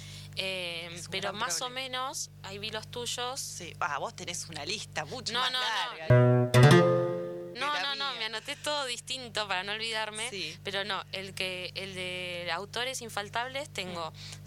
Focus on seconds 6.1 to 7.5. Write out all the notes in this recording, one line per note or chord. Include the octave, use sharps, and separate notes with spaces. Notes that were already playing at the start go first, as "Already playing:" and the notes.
Already playing: B2
B2
D3
F3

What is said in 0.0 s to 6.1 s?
eh, pero más o menos, ahí vi los tuyos. Sí, ah, vos tenés una lista mucho más larga.